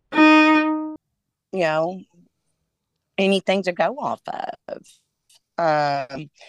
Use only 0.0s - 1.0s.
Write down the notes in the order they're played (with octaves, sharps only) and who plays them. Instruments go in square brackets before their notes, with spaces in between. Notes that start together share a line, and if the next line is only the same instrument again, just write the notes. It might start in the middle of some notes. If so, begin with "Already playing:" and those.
[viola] D#4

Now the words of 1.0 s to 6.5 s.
you know anything to go off of um